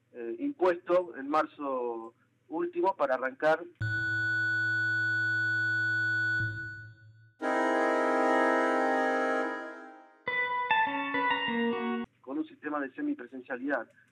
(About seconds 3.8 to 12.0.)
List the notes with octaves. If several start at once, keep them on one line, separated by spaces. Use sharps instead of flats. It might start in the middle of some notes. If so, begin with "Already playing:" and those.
A2 F#6
C4 D#4 E4 G#4 A#4
B4
A5
C#4
B4
A#5
A#3
F#4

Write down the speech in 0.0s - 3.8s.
impuesto en marzo último para arrancar